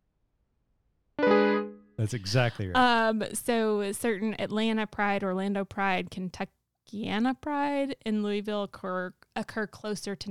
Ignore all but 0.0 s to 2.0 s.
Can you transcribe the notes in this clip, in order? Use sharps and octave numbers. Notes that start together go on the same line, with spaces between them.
G#3 D4 G#4 B4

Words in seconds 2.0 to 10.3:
That's exactly right. Um, so certain Atlanta Pride, Orlando Pride, Kentuckiana Pride, and Louisville occur, occur closer to